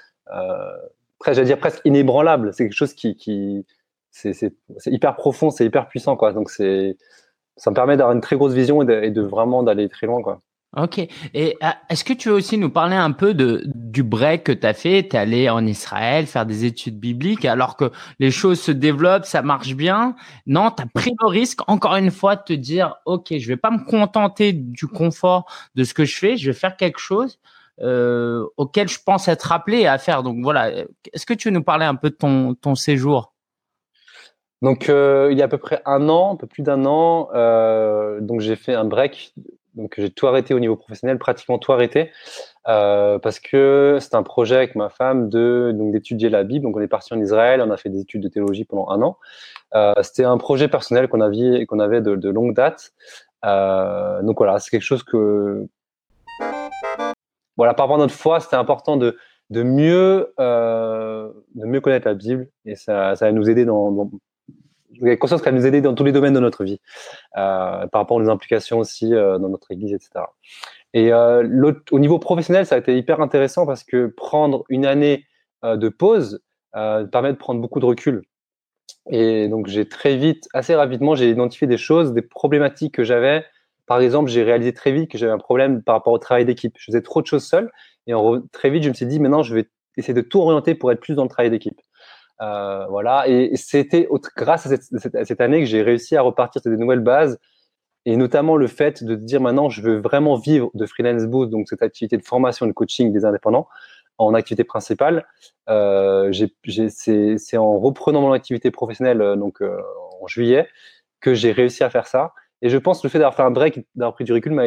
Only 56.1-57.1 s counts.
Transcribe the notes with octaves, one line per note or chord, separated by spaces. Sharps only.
A#5
A#3 C#4 D#4 G#4 A#4 B4
D4 C5 G5
G5
G#4 A#4 C5 E5
A#3 D4 B4 D6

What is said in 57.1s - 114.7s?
voilà par rapport à notre foi, c'était important de de mieux de mieux connaître la Bible et ça ça va nous aider dans j'ai conscience qu'elle nous aider dans tous les domaines de notre vie, euh, par rapport aux implications aussi euh, dans notre église, etc. Et euh, au niveau professionnel, ça a été hyper intéressant parce que prendre une année euh, de pause euh, permet de prendre beaucoup de recul. Et donc j'ai très vite, assez rapidement, j'ai identifié des choses, des problématiques que j'avais. Par exemple, j'ai réalisé très vite que j'avais un problème par rapport au travail d'équipe. Je faisais trop de choses seul et en, très vite, je me suis dit maintenant, je vais essayer de tout orienter pour être plus dans le travail d'équipe. Euh, voilà, et c'était grâce à cette, cette, année que j'ai réussi à repartir sur des nouvelles bases, et notamment le fait de dire maintenant je veux vraiment vivre de freelance boost, donc cette activité de formation et de coaching des indépendants en activité principale. Euh, c'est en reprenant mon activité professionnelle euh, donc euh, en juillet que j'ai réussi à faire ça. Et je pense que le fait d'avoir fait un break, d'avoir pris du recul m'a